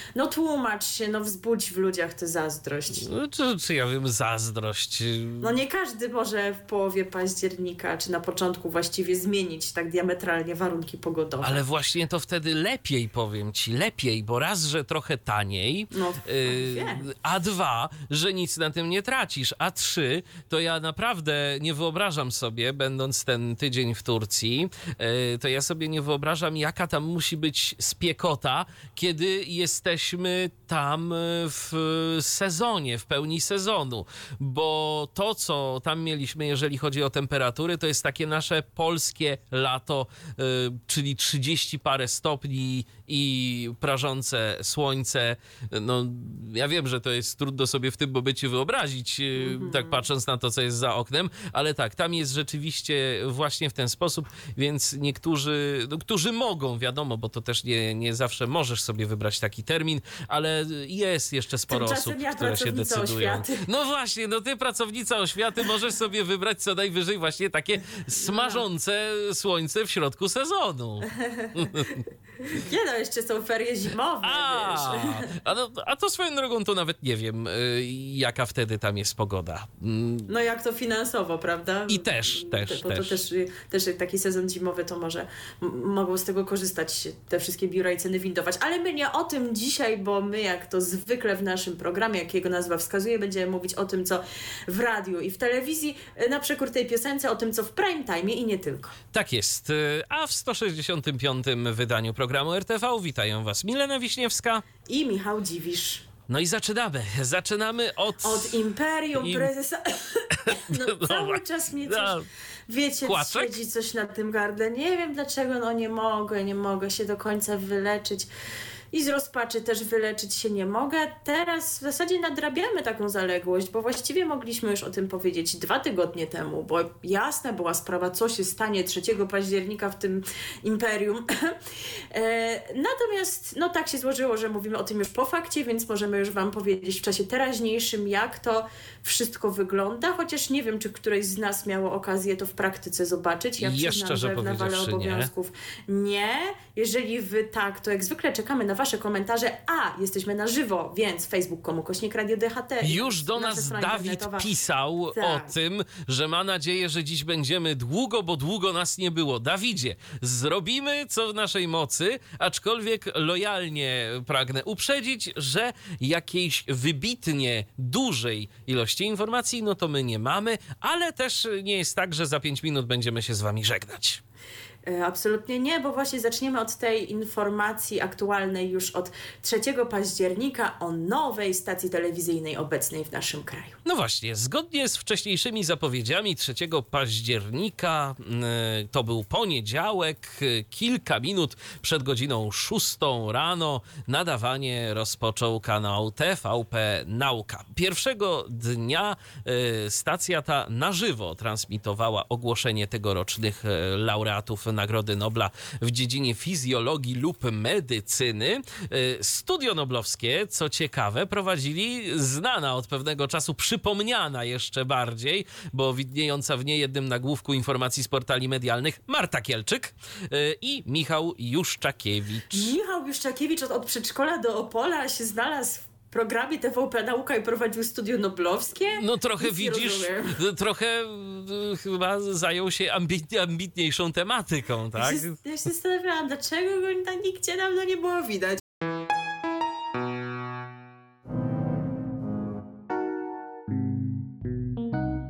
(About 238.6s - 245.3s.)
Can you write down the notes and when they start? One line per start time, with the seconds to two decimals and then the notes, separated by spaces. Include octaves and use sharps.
238.81 E3
239.10 G#5
239.44 E4
239.61 A#5
239.94 B2
241.26 B1 A2 D#3 B3 C4
242.19 F2 G#2
242.90 D#4 F#4 A#4 F#5 A5
243.68 G#2 C3
244.41 G#1 B2
244.77 A#3
244.92 C2 D#4 F#5